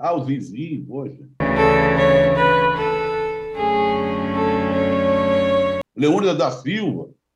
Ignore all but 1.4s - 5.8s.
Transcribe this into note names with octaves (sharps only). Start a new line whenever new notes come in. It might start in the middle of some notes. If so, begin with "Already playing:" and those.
Already playing: D2 C#3 E3
A4
C#5
B4
A4
F#2 D3 A3 C#4 G#4
A4
C#5